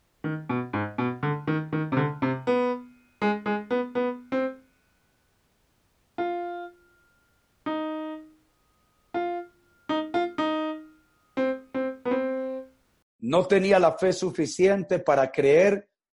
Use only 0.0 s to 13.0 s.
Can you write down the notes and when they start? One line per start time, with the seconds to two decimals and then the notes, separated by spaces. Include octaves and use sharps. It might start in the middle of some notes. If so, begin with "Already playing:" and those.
0.24 D#3
0.49 B2
0.73 G#2
0.98 B2
1.23 D3
1.47 D#3
1.73 D#3
1.92 C3
1.97 D3
2.22 C3
2.47 B3
3.22 G#3
3.46 G#3
3.71 B3
3.95 B3
4.32 C4
6.18 F4
7.66 D#4
9.14 F4
9.89 D#4
10.14 F4
10.38 D#4
11.37 C4
11.74 C4
12.05 B3
12.11 C4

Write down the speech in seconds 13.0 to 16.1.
no tenía la fe suficiente para creer